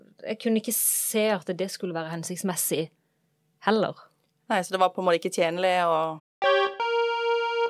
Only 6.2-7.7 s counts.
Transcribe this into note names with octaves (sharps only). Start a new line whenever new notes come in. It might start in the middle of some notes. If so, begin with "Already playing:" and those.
G4 C#5 G6
A#4